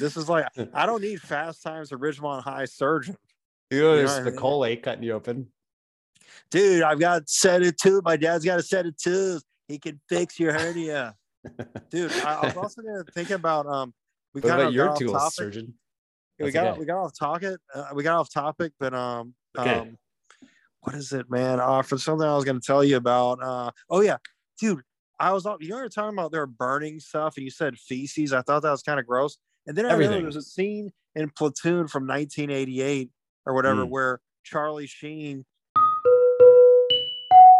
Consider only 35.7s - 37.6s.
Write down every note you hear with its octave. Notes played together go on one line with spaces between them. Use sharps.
D#6
B4
B4
F#7
F#5